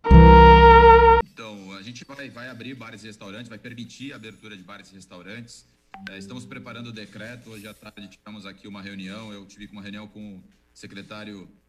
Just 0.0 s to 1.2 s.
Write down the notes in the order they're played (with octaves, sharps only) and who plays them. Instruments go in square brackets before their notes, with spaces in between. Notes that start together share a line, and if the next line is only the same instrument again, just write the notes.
[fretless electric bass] C2 E3 [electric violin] A#4